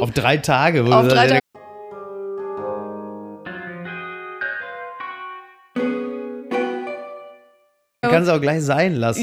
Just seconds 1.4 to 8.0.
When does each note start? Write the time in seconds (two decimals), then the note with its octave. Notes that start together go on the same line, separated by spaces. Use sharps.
1.55 G#4 D#5
1.91 G3
2.37 D4 G#4
2.57 G#2 D#3
3.46 F#3 F4
3.67 F3
3.85 F#4 G#4 D#5 G5
4.41 C#5 D#5 G#5 F#6 G6
4.60 B4 F5 C6
5.00 F#4 G5 C#6
5.76 B3 C#4 G#4
6.51 B3 F#4 B4 G5
6.87 D5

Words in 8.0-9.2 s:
dann kannst du auch gleich sein lassen.